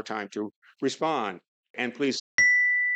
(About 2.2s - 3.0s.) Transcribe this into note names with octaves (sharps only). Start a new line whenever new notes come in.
B6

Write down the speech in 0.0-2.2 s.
time to respond. And please